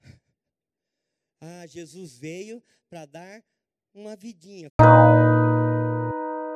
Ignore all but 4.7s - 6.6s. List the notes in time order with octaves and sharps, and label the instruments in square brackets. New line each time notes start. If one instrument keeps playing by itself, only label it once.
[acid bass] A#2 [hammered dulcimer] D#4 B4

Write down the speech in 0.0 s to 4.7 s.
ah, Jesus veio para dar uma vidinha.